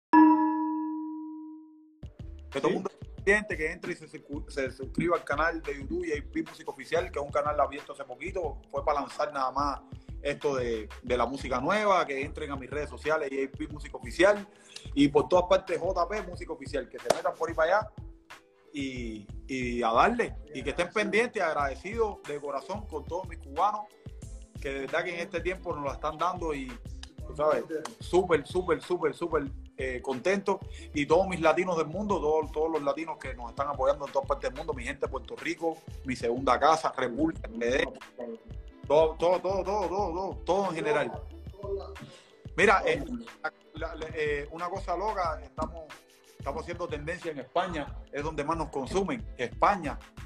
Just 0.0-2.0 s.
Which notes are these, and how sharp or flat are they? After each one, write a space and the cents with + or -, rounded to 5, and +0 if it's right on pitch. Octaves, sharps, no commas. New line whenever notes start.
D#4 +0 B5 -35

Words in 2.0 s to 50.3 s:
Que todo el mundo que entre y se, se suscriba al canal de YouTube JP Música Oficial, que es un canal abierto hace poquito. Fue para lanzar nada más esto de, de la música nueva, que entren a mis redes sociales, JP Música Oficial, y por todas partes JP Música Oficial, que se metan por ahí para allá y, y a darle, y que estén pendientes, agradecidos de corazón con todos mis cubanos, que de verdad que en este tiempo nos la están dando y, tú sabes, súper, súper, súper, súper eh, contento. Y todos mis latinos del mundo, todos, todos los latinos que nos están apoyando en todas partes del mundo, mi gente de Puerto Rico, mi segunda casa, República, todo, todo, todo, todo, todo, todo, todo en general. Mira, eh, la- la- eh, una cosa loca, estamos, estamos haciendo tendencia en España, es donde más nos consumen, España,